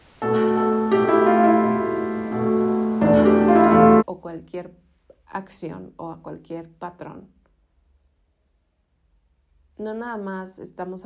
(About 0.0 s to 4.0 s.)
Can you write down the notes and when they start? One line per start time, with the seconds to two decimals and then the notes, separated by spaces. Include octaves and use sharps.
0.22 B2 A3 A4
0.57 A4
0.91 B2 A3 G4
1.09 E4
1.26 F4
1.44 E4
1.62 B2 A3
2.31 B2 A3
3.01 E2 B2 A3 D4
3.25 G4
3.48 F4
3.55 E4
3.64 F4
3.71 E2 B2 A3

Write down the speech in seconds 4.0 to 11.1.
o cualquier acción o cualquier patrón. No nada más estamos